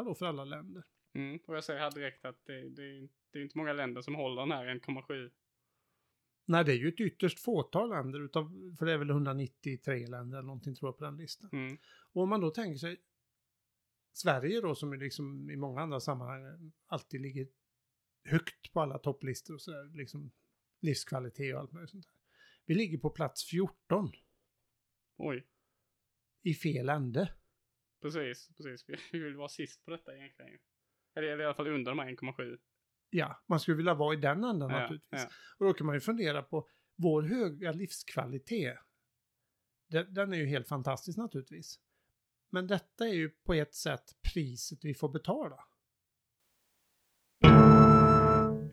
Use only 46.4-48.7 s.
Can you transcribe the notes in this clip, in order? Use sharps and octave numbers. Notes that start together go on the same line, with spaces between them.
D#2 A2 D3 D#3 A3 E6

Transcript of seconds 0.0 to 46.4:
då för alla länder. Mm. Och jag säger här direkt att det, det, det är inte många länder som håller den här 1,7. Nej, det är ju ett ytterst fåtal länder, utav, för det är väl 193 länder eller någonting tror jag på den listan. Mm. Och om man då tänker sig Sverige då, som ju liksom i många andra sammanhang alltid ligger högt på alla topplistor och sådär, liksom livskvalitet och allt möjligt sånt där. Vi ligger på plats 14 Oj, i fel ände. precis, precis. Vi, vi vill vara sist på detta egentligen. Eller i alla fall under de här 1,7. Ja, man skulle vilja vara i den änden Ja, naturligtvis. ja. Och då kan man ju fundera på vår höga livskvalitet. Den, den är ju helt fantastisk naturligtvis. Men detta är ju på ett sätt priset vi får betala.